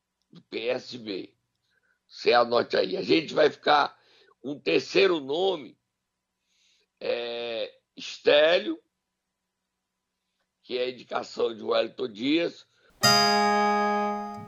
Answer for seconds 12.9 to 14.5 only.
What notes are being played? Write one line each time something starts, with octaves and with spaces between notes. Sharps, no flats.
G#3 D#5 F5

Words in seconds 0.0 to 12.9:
do PSB. Você anote aí. A gente vai ficar um terceiro nome, é, Estélio, que é a indicação de Wellington Dias,